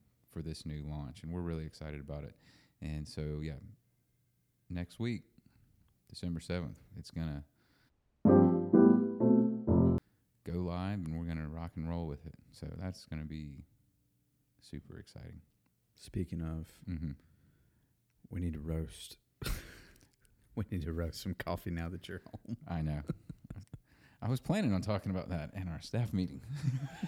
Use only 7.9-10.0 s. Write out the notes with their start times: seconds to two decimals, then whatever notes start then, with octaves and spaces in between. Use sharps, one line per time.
8.25 G2 F3 C4 G4
8.73 A2 G3 B3 E4 G4
9.20 B2 A3 C4
9.67 F1 F2 C3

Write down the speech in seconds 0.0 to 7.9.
for this new launch, and we're really excited about it. And so, yeah, next week, December 7th, it's going to